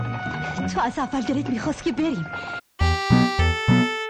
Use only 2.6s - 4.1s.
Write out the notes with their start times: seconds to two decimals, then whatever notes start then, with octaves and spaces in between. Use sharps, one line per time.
2.80 E2 G4
3.10 B2 F#3 B3
3.39 E2 A4
3.68 B2 F#3 B3